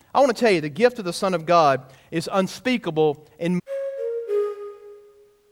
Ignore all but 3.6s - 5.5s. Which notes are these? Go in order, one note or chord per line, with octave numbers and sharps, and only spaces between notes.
C#5
A#4
G#4